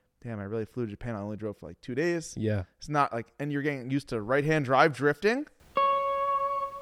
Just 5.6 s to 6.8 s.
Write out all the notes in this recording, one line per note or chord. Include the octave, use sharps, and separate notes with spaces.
C#5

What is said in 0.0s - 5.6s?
damn, I really flew to Japan. I only drove for like two days. Yeah. It's not like, and you're getting used to right hand drive drifting,